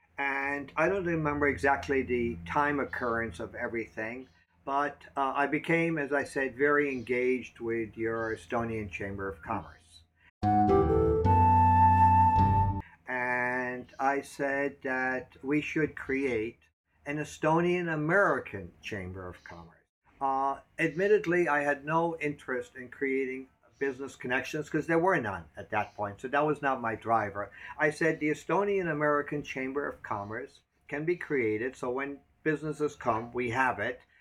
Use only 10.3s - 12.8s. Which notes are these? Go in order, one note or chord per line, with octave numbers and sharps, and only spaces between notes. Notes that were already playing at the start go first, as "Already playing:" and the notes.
G#2 F#5
D1 E2 E3 G4
A4
F#2 B3 A5
F1 G2